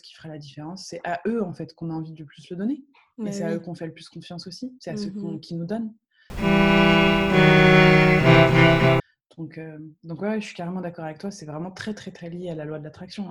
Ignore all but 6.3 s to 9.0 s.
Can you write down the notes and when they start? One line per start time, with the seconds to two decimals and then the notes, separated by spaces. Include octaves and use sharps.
6.41 E3 G3
7.32 D#3 F#3
8.23 C3 E3
8.53 C3 E3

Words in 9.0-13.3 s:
Donc, euh, donc ouais, je suis carrément d'accord avec toi. C'est vraiment très, très, très lié à la loi de l'attraction.